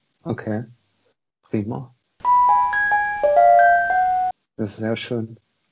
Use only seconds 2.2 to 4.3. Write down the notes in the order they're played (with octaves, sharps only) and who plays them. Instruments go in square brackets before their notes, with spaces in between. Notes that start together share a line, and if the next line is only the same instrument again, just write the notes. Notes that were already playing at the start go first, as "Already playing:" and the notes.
[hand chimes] B5
G#5
G#6
G#5
D5
F5
G6
F#5